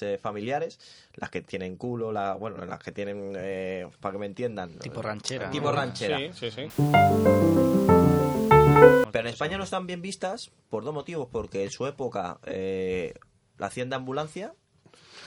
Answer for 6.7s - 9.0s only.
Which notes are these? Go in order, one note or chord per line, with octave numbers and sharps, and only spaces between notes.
D3
G2 F5
A3
G2 C5
E3
C4
G3
F2 A4
D3
C4
A3
D2 A4
D3
A4
C4 B4